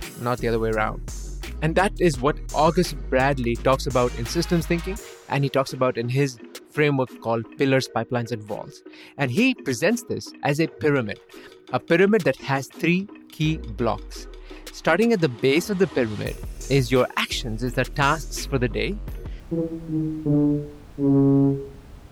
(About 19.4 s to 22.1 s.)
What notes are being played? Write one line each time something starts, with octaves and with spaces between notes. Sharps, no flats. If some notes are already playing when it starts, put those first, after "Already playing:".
E3
D#3
D3
C#3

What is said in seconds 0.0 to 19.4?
not the other way around. And that is what August Bradley talks about in systems thinking, and he talks about in his framework called Pillars, Pipelines, and Vaults. And he presents this as a pyramid, a pyramid that has three key blocks. Starting at the base of the pyramid is your actions, is the tasks for the day.